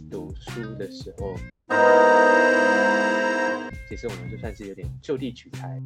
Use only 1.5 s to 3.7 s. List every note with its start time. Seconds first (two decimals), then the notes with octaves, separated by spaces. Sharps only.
1.70 G#2 B3 D#4 E4 A#4 C5 A#5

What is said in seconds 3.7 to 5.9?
其实我们就算是有点就地取材。